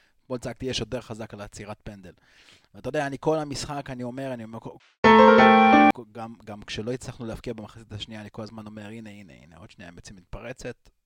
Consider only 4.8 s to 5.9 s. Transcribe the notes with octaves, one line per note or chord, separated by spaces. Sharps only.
A3 A4 A#5
C5
A#4
A3 A4 G5
D4